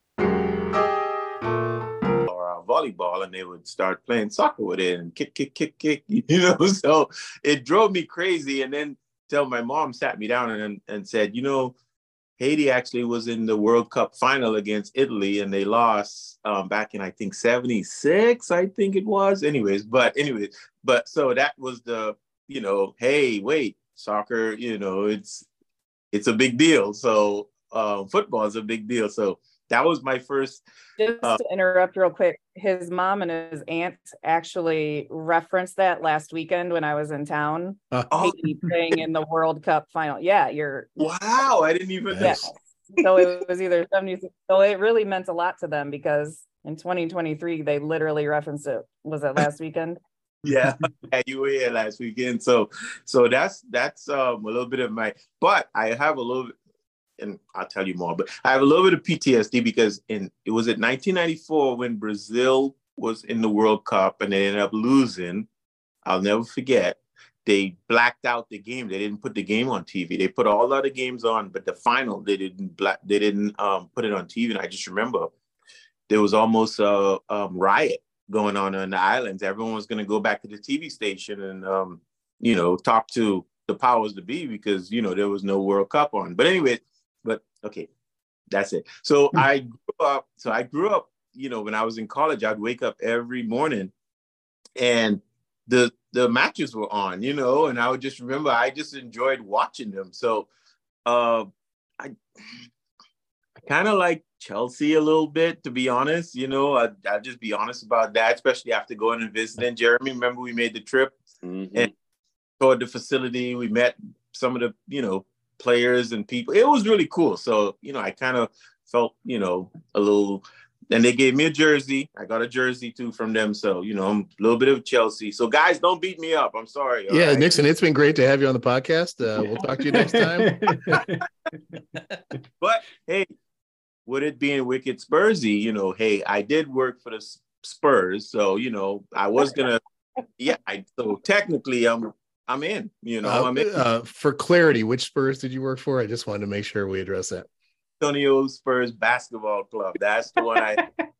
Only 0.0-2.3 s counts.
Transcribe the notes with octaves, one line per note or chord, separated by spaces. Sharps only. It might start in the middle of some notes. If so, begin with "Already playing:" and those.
E1 F#2 G#3 F#4 G4 C7
G4 G#4 D#5 G5 D6 E6
A#2 A3
A4
C#2 F3 A#4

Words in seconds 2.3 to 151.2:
or our volleyball and they would start playing soccer with it and kick, kick, kick, kick, you know. So it drove me crazy. And then till my mom sat me down and, and said, you know, Haiti actually was in the World Cup final against Italy and they lost um, back in, I think, 76, I think it was. Anyways, but anyways, but so that was the, you know, hey, wait, soccer, you know, it's it's a big deal. So um, football is a big deal. So that was my first. Just Uh, to interrupt real quick, his mom and his aunt actually referenced that last weekend when I was in town. Uh, Oh, playing in the World Cup final. Yeah, you're wow! I didn't even. yeah. Nice. So it was either 70. So it really meant a lot to them because in 2023 they literally referenced it. Was it last weekend? yeah, yeah, you were here last weekend. So, so that's that's um, a little bit of my. But I have a little, and I'll tell you more. But I have a little bit of PTSD because in it was at 1994 when Brazil was in the World Cup and they ended up losing. I'll never forget. They blacked out the game. They didn't put the game on TV. They put all the other games on, but the final they didn't black. They didn't um, put it on TV. And I just remember there was almost a um, riot going on on the islands. Everyone was going to go back to the TV station and, um, you know, talk to the powers to be because, you know, there was no World Cup on. But anyway, okay, that's it. So I grew up, so I grew up, you know, when I was in college, I'd wake up every morning and the the matches were on, you know, and I would just remember I just enjoyed watching them. So uh I I kind of like Chelsea a little bit, to be honest. You know, I, I'll just be honest about that, especially after going and visiting Jeremy. Remember, we made the trip and toured the facility. We met some of the, you know, players and people. It was really cool. So, you know, I kind of felt, you know, a little. And they gave me a jersey. I got a jersey too from them. So, you know, I'm a little bit of Chelsea. So, guys, don't beat me up. I'm sorry. Yeah, right? Nixon, it's been great to have you on the podcast. Uh, we'll talk to you next time. But hey, with it being wicked Spursy, you know, hey, I did work for the Spurs, so you know, I was gonna, yeah. I so technically, I'm I'm in. You know, Uh, I'm in uh, for clarity, which Spurs did you work for? I just wanted to make sure we address that. Antonio Spurs Basketball Club. That's the one I